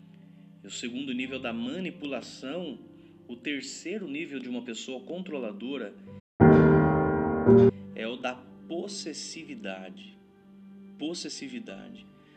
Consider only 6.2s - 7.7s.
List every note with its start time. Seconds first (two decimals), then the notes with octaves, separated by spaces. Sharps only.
6.40 F1 D#2 D#3 G3
7.46 A#2 G3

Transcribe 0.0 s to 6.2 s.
o segundo nível da manipulação, o terceiro nível de uma pessoa controladora